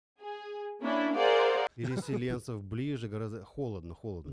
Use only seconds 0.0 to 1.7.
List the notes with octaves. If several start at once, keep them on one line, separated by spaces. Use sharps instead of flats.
G#4
A#3 C#4 D4 E4
G#4 A#4 C5 D5 F5 F#5